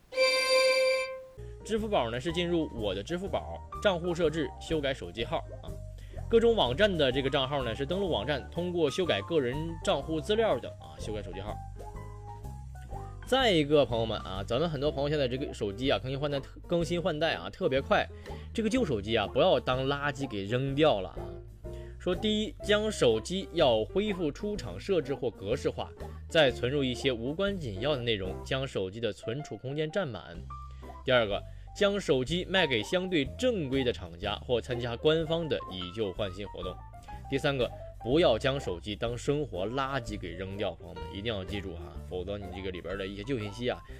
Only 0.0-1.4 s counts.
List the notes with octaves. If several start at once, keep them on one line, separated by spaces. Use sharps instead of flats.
C5 D7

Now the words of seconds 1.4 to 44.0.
支付宝呢是进入我的支付宝账户设置修改手机号啊，各种网站的这个账号呢是登录网站通过修改个人账户资料等啊修改手机号。再一个朋友们啊，咱们很多朋友现在这个手机啊更新换代更新换代啊特别快，这个旧手机啊不要当垃圾给扔掉了啊。说第一，将手机要恢复出厂设置或格式化，再存入一些无关紧要的内容，将手机的存储空间占满。第二个，将手机卖给相对正规的厂家或参加官方的以旧换新活动。第三个，不要将手机当生活垃圾给扔掉，朋友们一定要记住哈，否则你这个里边的一些旧信息啊，